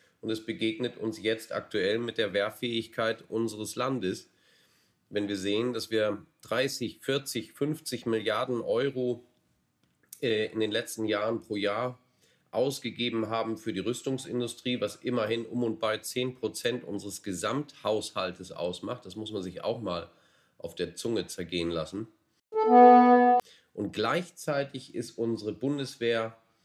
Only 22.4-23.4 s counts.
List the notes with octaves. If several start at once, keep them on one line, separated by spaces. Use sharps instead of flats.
A4
B3